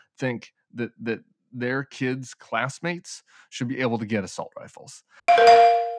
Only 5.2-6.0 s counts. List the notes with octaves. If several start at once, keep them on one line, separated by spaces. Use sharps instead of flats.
F5
A#4
F5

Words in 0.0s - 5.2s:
think that that their kids' classmates should be able to get assault rifles.